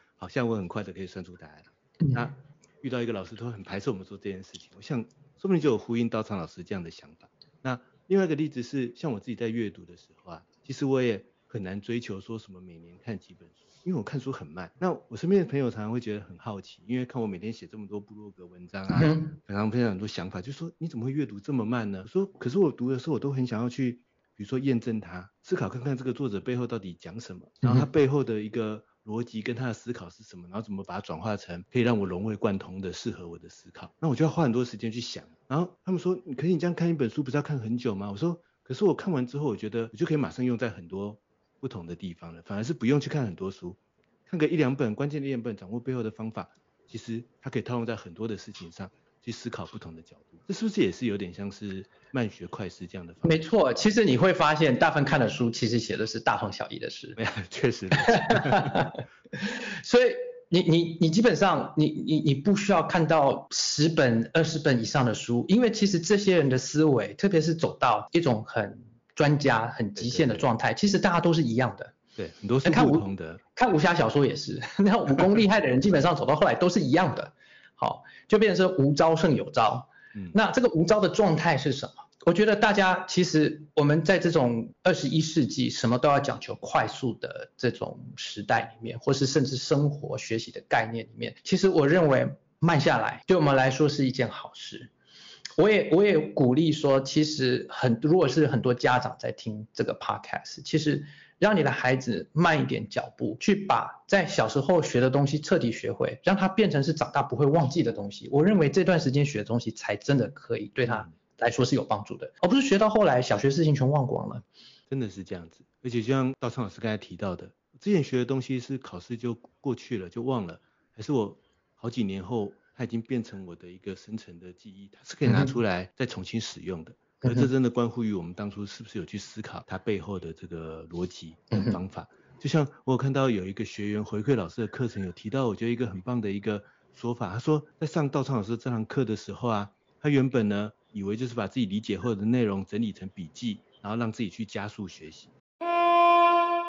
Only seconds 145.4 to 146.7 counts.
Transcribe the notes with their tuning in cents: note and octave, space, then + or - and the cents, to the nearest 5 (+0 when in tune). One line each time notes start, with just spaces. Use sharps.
F4 -25